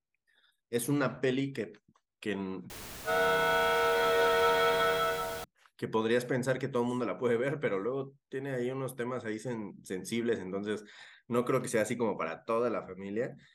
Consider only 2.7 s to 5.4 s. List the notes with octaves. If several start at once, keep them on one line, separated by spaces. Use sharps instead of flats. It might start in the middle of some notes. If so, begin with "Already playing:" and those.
A#4 E5 F#5